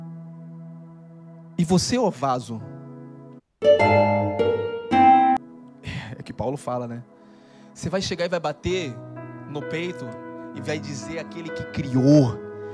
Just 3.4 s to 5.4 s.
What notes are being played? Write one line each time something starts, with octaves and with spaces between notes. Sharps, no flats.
A4 D5
G#2 F5 A5
A#4
C4 E4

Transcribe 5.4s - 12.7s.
é que Paulo fala, né? Você vai chegar e vai bater no peito e vai dizer aquele que criou.